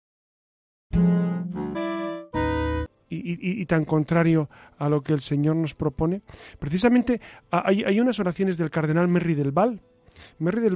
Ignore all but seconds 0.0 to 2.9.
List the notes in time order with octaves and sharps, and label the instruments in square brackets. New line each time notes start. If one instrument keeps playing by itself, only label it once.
[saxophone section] A2 C3 G#3 [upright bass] F3 G3
[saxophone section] D2
E4 D5
[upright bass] A1 D#2 [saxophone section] D#4 B4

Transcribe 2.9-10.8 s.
y, tan contrario a lo que el Señor nos propone. Precisamente hay, hay unas oraciones del cardenal Merry del Val. Merry del